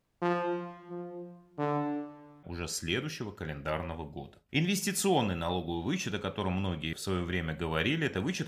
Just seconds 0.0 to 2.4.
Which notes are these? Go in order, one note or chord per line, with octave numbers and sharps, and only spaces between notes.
F3
F3
D3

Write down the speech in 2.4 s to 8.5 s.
уже следующего календарного года. Инвестиционный налоговый вычет, о котором многие в свое время говорили, это вычет,